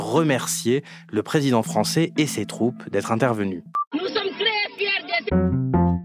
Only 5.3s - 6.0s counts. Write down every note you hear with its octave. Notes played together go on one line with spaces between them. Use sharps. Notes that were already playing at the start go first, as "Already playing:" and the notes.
F2 F#3
C3
F2 F3